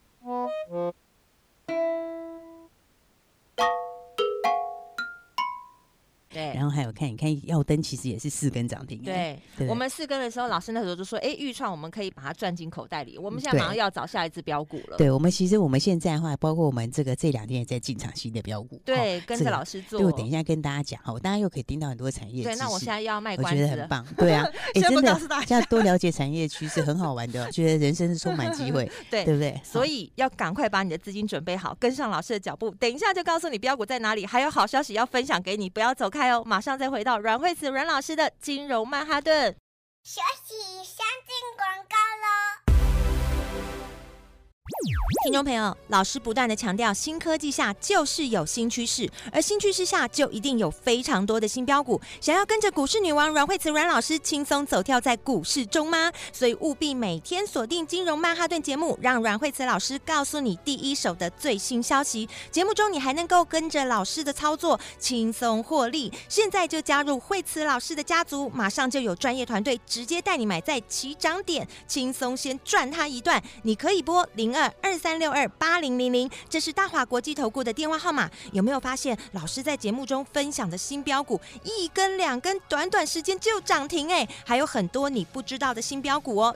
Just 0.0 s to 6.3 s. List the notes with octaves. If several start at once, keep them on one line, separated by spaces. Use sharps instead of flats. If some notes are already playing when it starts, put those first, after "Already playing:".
B3
D#5
F3
E4
B4 F5 A5 C#6 D#6 A#6
G#4 A#4 B4 E6 G7
F5 F#5 G#5 C#6
F6
B5 C6 C#7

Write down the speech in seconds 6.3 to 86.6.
对。然后还有看，你看耀登其实也是四根涨停。对。我们四根的时候，老师那时候就说：“哎，预创我们可以把它赚进口袋里。”我们现在马上要找下一只标股了。对，我们其实我们现在的话，包括我们这个这两天也在进场新的标股。对，跟着老师做。就等一下跟大家讲哈，大家又可以听到很多产业。对，那我现在要卖关子。我觉得很棒。对啊， 哎，真的，这样多了解产业趋势很好玩的，觉得人生是充满机会， 对，对不对？所以要赶快把你的资金准备好，跟上老师的脚步。等一下就告诉你标股在哪里，还有好消息要分享给你，不要走开哦！马上再回到阮惠慈阮老师的金融曼哈顿。休息，先进广告喽。听众朋友，老师不断地强调，新科技下就是有新趋势，而新趋势下就一定有非常多的新标股。想要跟着股市女王阮慧慈阮老师轻松走跳在股市中吗？所以务必每天锁定《金融曼哈顿》节目，让阮慧慈老师告诉你第一手的最新消息。节目中你还能够跟着老师的操作轻松获利。现在就加入慧慈老师的家族，马上就有专业团队直接带你买在起涨点，轻松先赚它一段。你可以拨零二二三。六二八零零零，这是大华国际投顾的电话号码。有没有发现老师在节目中分享的新标股，一根两根，短短时间就涨停？哎，还有很多你不知道的新标股哦！